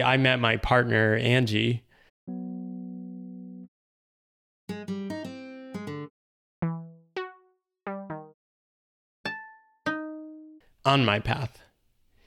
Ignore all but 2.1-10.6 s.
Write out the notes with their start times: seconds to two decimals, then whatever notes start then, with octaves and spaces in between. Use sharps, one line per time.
2.28 F#3 B3
4.69 G#3
4.88 G3
5.10 D#4
5.25 C4
5.74 G#3
5.87 D3
6.62 E3
7.16 F#4
7.87 G3
8.10 D#3
9.25 A5
9.86 D#4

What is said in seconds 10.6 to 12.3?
on my path